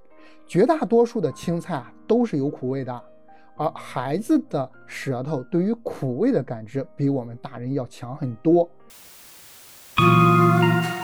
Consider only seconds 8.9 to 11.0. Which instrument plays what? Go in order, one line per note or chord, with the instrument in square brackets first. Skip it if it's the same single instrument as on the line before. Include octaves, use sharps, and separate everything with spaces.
[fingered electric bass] A#2 E3 F#3 [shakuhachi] F4 [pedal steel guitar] C#6 D#6
[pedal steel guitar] A#5
[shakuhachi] F#5